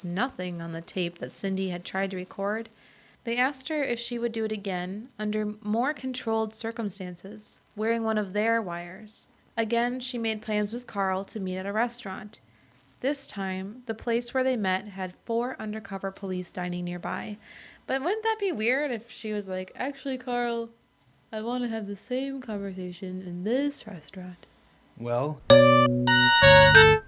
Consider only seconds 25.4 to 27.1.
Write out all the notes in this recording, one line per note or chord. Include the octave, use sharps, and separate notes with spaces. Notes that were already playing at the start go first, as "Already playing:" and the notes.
B2 C#5 D5
A#5 F#6
G1 D2 C#5
A4 G6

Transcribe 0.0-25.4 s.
nothing on the tape that Cindy had tried to record, they asked her if she would do it again under more controlled circumstances, wearing one of their wires. Again, she made plans with Karl to meet at a restaurant. This time, the place where they met had four undercover police dining nearby. But wouldn't that be weird if she was like, actually, Karl, I want to have the same conversation in this restaurant? Well,